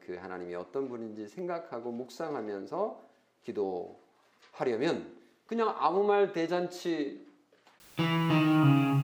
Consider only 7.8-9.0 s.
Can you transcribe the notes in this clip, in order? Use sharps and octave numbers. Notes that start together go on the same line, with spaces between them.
E3
D#3
C#3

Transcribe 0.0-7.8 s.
그 하나님이 어떤 분인지 생각하고 묵상하면서 기도하려면 그냥 아무 말 대잔치가